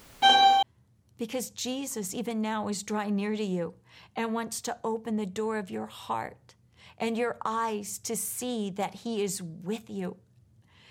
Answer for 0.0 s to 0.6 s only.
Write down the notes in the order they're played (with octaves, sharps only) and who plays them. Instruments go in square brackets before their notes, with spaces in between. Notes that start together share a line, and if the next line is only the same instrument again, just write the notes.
[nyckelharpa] G5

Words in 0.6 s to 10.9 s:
because Jesus, even now, is drawing near to you and wants to open the door of your heart and your eyes to see that He is with you.